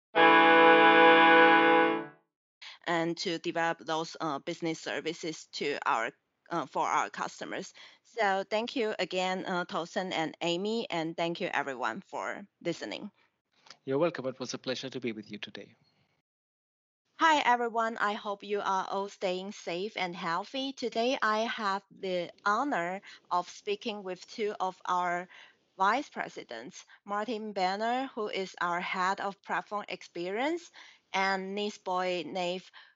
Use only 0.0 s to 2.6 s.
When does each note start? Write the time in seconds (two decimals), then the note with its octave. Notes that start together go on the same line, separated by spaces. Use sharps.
0.16 D3 E3 A3 F#4 G#4 B4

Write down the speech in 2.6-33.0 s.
and to develop those uh, business services to our uh, for our customers. So thank you again, uh, Torsten and Amy, and thank you everyone for listening. You're welcome. It was a pleasure to be with you today. Hi everyone, I hope you are all staying safe and healthy. Today I have the honor of speaking with two of our vice presidents, Martin Banner, who is our head of platform experience, and Nisboy Nave,